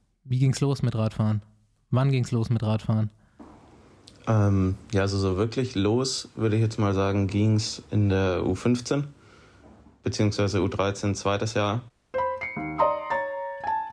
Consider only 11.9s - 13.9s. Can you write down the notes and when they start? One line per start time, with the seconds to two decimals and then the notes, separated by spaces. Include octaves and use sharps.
12.14 C5 B5
12.41 C7 C#7
12.56 D#2
12.78 D5 D#5 A#5 C6 D#6
13.10 C#5 A#5 A6
13.64 G#5 A5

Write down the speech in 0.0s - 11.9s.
wie ging's los mit Radfahren? Wann ging's los mit Radfahren? Ähm, ja, also so wirklich los, würde ich jetzt mal sagen, ging es in der U15, beziehungsweise U13, zweites Jahr.